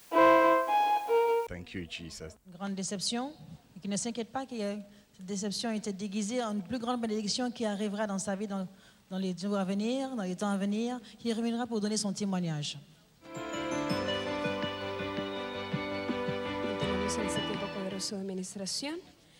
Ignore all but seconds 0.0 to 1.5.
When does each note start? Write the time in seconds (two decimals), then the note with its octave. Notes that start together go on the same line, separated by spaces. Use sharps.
0.13 E4 C5
0.69 G#5
1.09 A#4